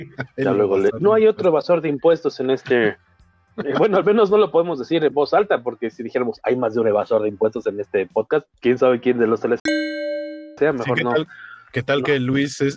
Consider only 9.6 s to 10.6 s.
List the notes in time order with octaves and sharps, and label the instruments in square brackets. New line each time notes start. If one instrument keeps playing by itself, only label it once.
[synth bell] D#4 D5